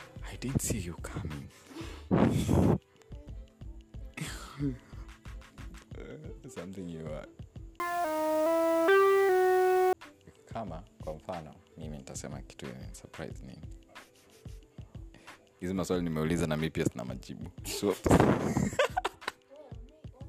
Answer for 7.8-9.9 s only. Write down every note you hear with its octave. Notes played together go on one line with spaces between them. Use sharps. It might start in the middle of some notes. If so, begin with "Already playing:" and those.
Already playing: F4
D#4
E4
G4
F#4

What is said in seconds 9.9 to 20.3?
kama kwa mfano mimi nitasema kitu surprise nini hizi maswali nimeuliza na mi pia sina majibu so